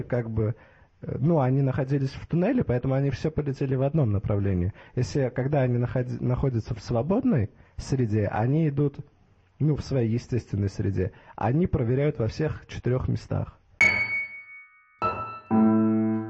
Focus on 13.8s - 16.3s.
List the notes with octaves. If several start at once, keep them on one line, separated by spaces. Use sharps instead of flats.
C#7
E6
A2